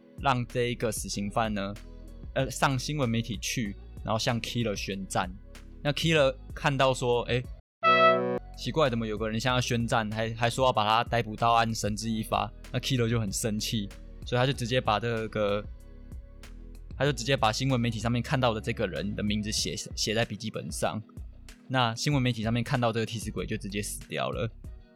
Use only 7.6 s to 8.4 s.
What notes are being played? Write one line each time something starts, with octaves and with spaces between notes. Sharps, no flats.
B2 F#3 E5